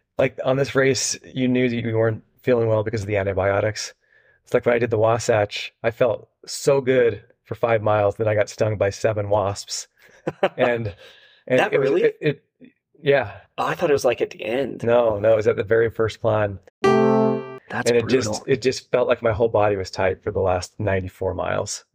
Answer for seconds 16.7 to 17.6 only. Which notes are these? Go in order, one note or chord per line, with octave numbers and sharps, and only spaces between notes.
C3 A3 G4